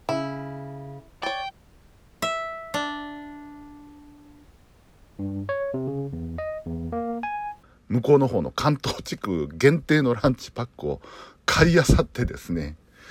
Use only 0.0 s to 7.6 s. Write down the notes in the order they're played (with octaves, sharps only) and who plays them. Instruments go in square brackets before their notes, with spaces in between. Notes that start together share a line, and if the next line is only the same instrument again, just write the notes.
[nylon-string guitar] C#3 [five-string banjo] E4
[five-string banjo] C#5 D5 [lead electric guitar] G5
[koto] E5
D4
[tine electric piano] G2
C#5
C3
C#3
E2
D#5
E2
A#3
G#5